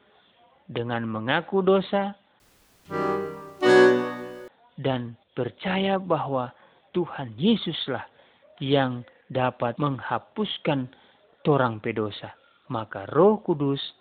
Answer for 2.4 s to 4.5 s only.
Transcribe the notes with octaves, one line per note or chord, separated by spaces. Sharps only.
F#2 D#3 G3
B2 F#3 B3 D4 F#4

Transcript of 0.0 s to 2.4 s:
Dengan mengaku dosa